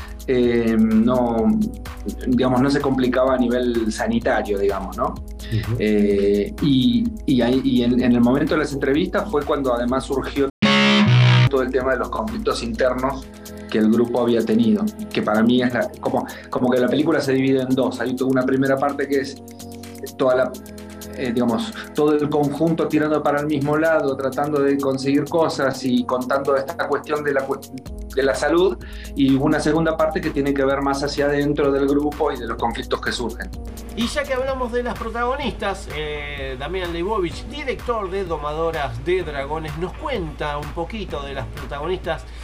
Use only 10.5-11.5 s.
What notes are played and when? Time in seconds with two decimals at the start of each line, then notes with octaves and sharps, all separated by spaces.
10.63 G#3 C#5
11.07 B1